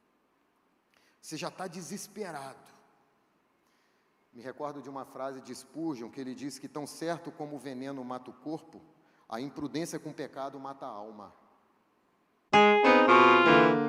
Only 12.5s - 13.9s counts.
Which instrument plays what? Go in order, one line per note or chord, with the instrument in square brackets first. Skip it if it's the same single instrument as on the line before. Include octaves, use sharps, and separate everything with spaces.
[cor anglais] G#3 [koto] G#4
[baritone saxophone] B3 [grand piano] C4 [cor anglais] D#4
[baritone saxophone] B2 [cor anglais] F4
[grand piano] D3 A#3 [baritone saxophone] E3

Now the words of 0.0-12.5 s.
Você já está desesperado. Me recordo de uma frase de Spurgeon que ele diz que tão certo como o veneno mata o corpo, a imprudência com o pecado mata a alma.